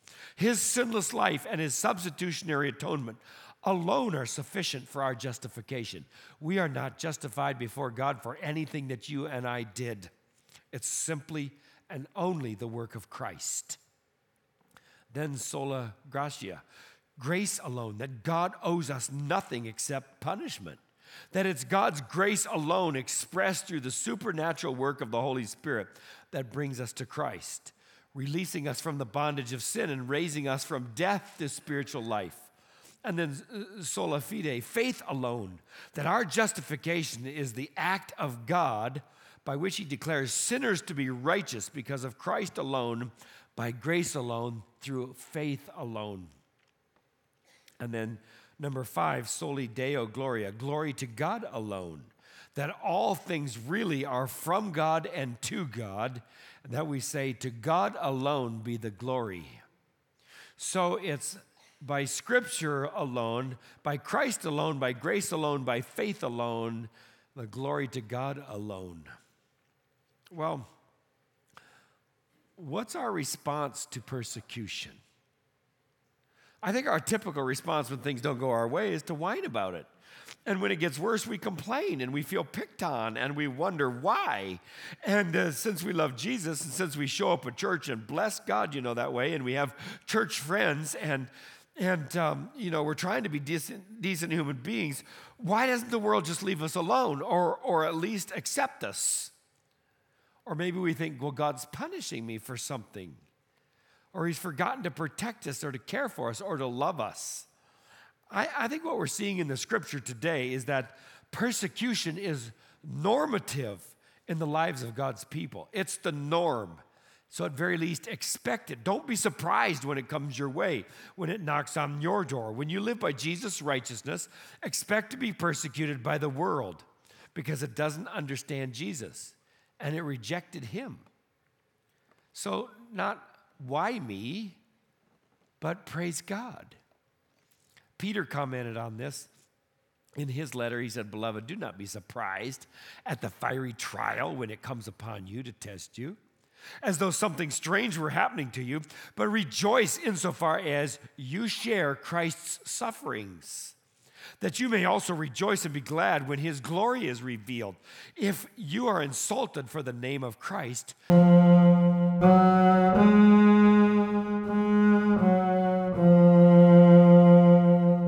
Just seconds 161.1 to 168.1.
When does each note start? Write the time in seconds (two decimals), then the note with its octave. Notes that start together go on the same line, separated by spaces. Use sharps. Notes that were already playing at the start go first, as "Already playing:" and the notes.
Already playing: F3
162.21 F#3
162.96 G#3
164.46 G#3
165.20 F#3
165.95 F3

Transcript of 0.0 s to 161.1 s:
His sinless life and his substitutionary atonement alone are sufficient for our justification. We are not justified before God for anything that you and I did, it's simply and only the work of Christ then sola gratia. Grace alone, that God owes us nothing except punishment. That it's God's grace alone expressed through the supernatural work of the Holy Spirit that brings us to Christ. releasing us from the bondage of sin and raising us from death to spiritual life. And then uh, sola fide, faith alone, that our justification is the act of God by which he declares sinners to be righteous because of Christ alone, by grace alone, through faith alone. And then number five, soli deo gloria, glory to God alone that all things really are from God and to God, and that we say, To God alone be the glory. So it's by Scripture alone, by Christ alone, by grace alone, by faith alone, the glory to God alone. Well, what's our response to persecution? I think our typical response when things don't go our way is to whine about it. And when it gets worse, we complain and we feel picked on and we wonder why. And uh, since we love Jesus and since we show up at church and bless God, you know, that way, and we have church friends and and um, you know we're trying to be decent, decent human beings why doesn't the world just leave us alone or, or at least accept us or maybe we think well god's punishing me for something or he's forgotten to protect us or to care for us or to love us I, I think what we're seeing in the scripture today is that persecution is normative in the lives of God's people. It's the norm. So, at very least, expect it. Don't be surprised when it comes your way, when it knocks on your door. When you live by Jesus' righteousness, expect to be persecuted by the world because it doesn't understand Jesus and it rejected him. So, not why me, but praise God. Peter commented on this in his letter. He said, Beloved, do not be surprised at the fiery trial when it comes upon you to test you, as though something strange were happening to you, but rejoice insofar as you share Christ's sufferings. That you may also rejoice and be glad when his glory is revealed. If you are insulted for the name of Christ,